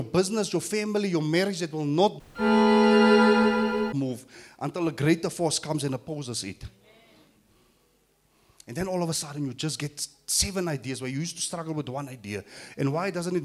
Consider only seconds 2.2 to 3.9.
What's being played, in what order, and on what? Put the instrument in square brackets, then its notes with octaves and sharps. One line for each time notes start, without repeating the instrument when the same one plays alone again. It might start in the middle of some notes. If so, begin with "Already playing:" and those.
[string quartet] A3 G#4 B4 F6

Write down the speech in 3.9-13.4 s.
move until a greater force comes and opposes it. And then all of a sudden you just get seven ideas where you used to struggle with one idea. And why doesn't it